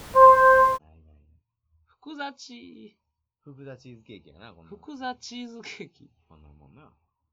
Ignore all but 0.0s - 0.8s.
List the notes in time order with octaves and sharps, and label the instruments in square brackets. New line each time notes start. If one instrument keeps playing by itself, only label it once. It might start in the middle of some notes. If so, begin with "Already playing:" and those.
[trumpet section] C5